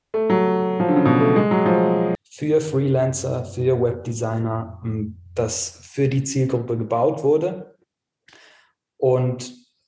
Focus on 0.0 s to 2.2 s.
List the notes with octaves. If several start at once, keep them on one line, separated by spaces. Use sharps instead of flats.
A3
F#3
F3
D3
C#3
B2
A3
G#3
F#3
F3